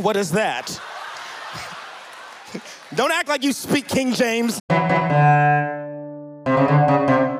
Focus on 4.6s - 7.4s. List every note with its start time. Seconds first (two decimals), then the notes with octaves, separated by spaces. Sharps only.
4.70 E3 F#3
4.89 E3 F#3
5.10 D3
6.46 C3
6.57 C#3
6.68 D3
6.88 C#3
7.08 C3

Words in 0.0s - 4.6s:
What is that? Don't act like you speak King James.